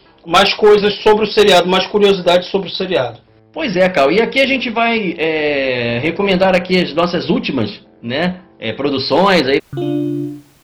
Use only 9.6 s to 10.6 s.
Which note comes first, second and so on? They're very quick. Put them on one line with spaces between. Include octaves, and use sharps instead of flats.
C#3 F4 D4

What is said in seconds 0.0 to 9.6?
mais coisas sobre o seriado, mais curiosidades sobre o seriado. Pois é, Cal. E aqui a gente vai é, recomendar aqui as nossas últimas, né, é, produções aí